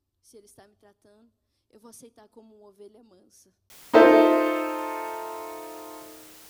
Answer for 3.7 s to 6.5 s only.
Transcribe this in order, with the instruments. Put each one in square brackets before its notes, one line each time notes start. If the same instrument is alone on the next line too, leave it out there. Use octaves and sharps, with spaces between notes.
[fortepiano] D#4 F4 A4 C5 E5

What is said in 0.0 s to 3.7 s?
Se Ele está me tratando, eu vou aceitar como uma ovelha mansa